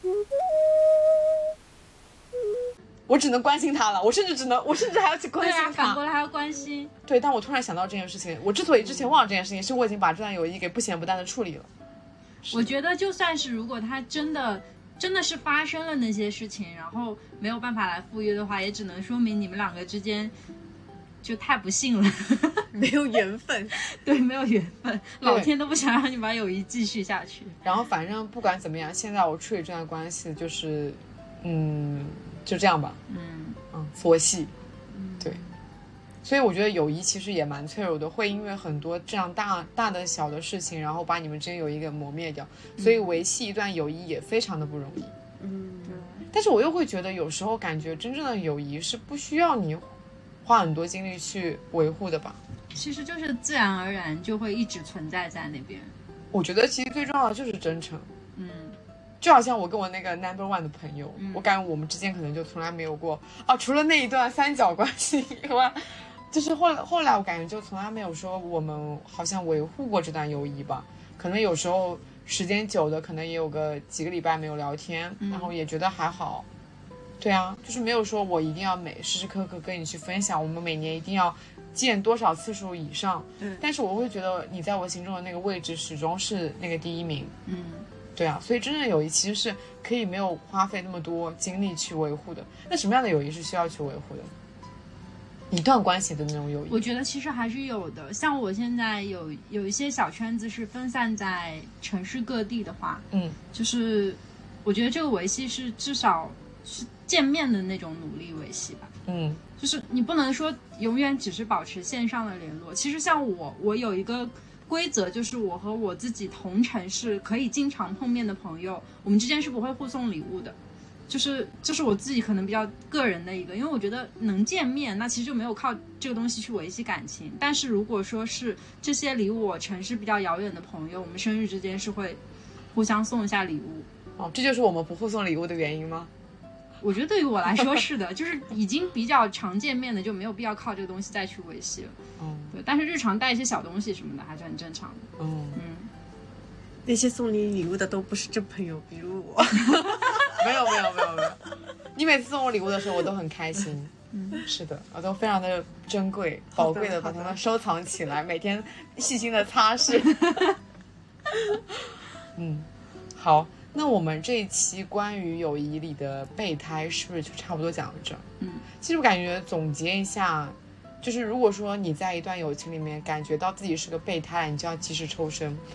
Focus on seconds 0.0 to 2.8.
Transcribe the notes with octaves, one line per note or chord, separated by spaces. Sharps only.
F#4
G#4
C#5
F#5
D#5
B4
G#4
B4